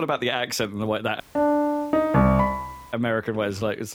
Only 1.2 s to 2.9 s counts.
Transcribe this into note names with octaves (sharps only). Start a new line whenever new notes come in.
D4
D#4
C2
B5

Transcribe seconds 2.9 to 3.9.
American way. It's like it's